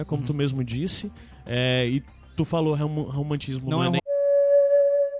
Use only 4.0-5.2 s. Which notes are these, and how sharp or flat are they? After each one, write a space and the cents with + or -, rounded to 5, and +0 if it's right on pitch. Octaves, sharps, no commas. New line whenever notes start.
C#5 +35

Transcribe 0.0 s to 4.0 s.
Como tu mesmo disse. É, e tu falou rom- romantismo Não, não, é um nem...